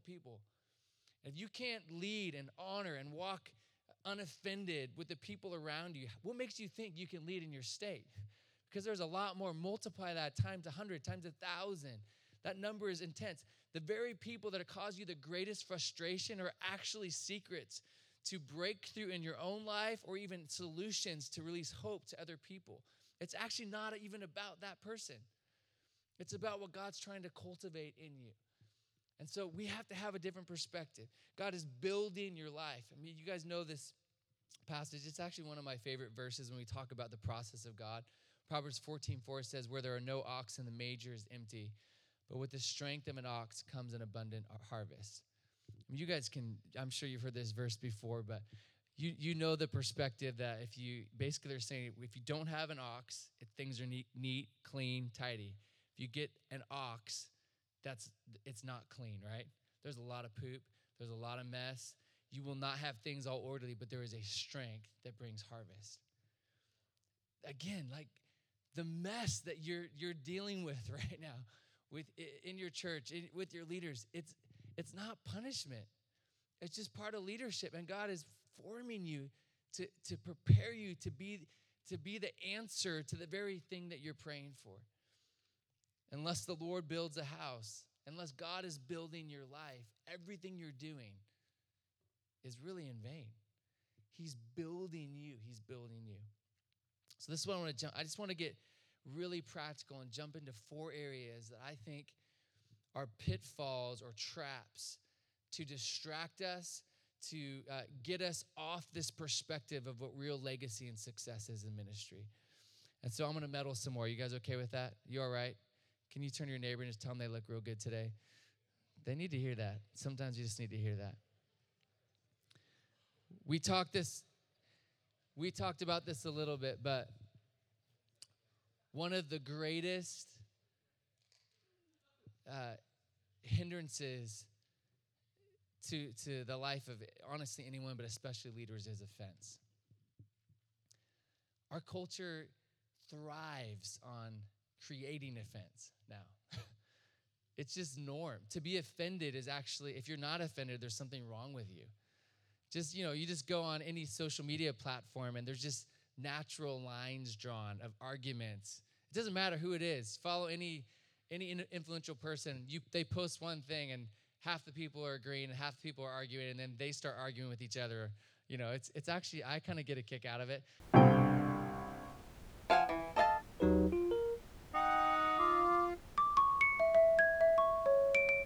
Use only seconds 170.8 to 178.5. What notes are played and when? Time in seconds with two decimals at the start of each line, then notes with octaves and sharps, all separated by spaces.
170.94 C2 G2 B2 D3 C4 G5
172.70 F3 F5 F#5 G#5
172.89 E3
173.16 A4 D#5 F5 A5
173.60 D#2 F#3 D#4 G4 B4
173.92 F4
174.11 A#4
174.74 D#4 F#5 G5
175.39 F4 D6
176.18 D6
176.37 C#6
176.61 C#7
176.80 E5
176.95 E5
177.19 G#6
177.41 E5
177.58 C#6
177.86 C#5
178.15 D7
178.29 D7